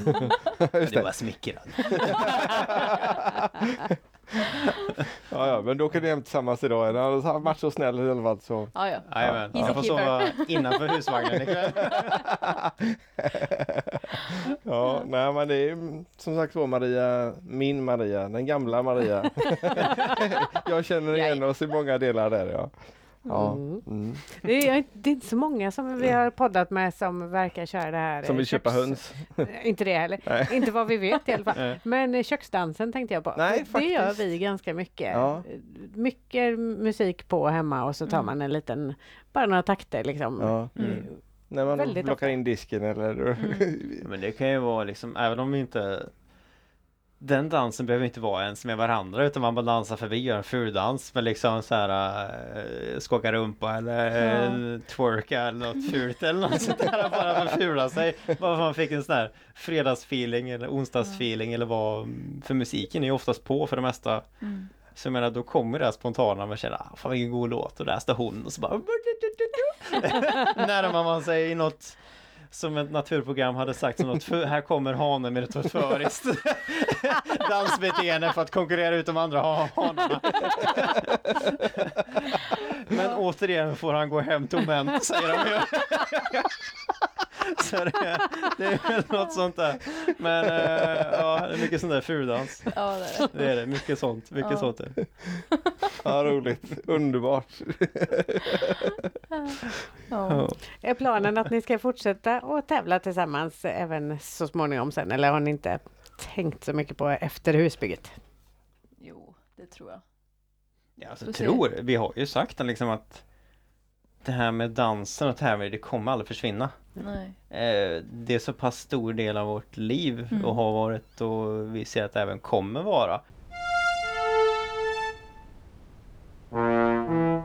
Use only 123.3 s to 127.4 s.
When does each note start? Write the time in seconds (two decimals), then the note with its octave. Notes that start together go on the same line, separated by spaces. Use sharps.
123.50 F5
124.02 A4
124.72 A5
126.53 A#2
127.07 E3